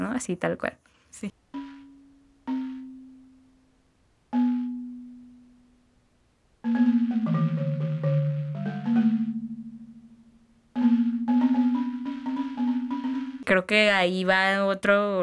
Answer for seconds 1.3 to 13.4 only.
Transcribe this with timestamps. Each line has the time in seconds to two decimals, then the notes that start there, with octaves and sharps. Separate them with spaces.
1.54 C#4
2.47 C4
4.33 B3
6.64 A#3
6.75 B3
6.86 A#3
7.11 A3
7.26 E3
7.34 D#3
7.57 D3
7.80 D#3
8.03 D3
8.55 G3
8.66 G#3
8.86 A#3
8.96 A3
10.76 B3
10.81 A#3
11.28 B3
11.41 C4
11.54 B3
11.75 C#4
12.05 C#4
12.26 C4
12.36 C#4
12.57 B3
12.68 C4
12.91 C#4
13.04 C4
13.14 C#4